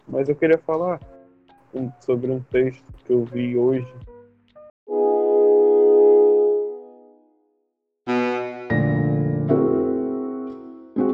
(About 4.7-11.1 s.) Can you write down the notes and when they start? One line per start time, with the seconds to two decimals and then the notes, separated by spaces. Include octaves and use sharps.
4.90 B3 D#4 F4 G#4
8.07 B2
8.70 F1 A#2 D3 A#6
9.49 C4 E4 F#4 G#4 A#4 E5
10.96 G#3 C4 F#4